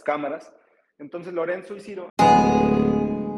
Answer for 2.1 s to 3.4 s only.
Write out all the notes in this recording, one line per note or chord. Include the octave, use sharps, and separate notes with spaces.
D1 G#3 B3 G#4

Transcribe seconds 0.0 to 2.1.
cámaras. Entonces Lorenzo y Ciro,